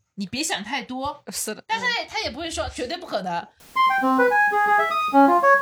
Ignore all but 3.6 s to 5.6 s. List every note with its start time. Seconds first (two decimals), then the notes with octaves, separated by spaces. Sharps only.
3.76 C6
3.90 G5
4.02 C4
4.18 B4
4.31 G#5
4.52 G#4
4.67 G#4
4.78 E5
4.91 D#6
5.13 C#4
5.28 F4
5.43 C#5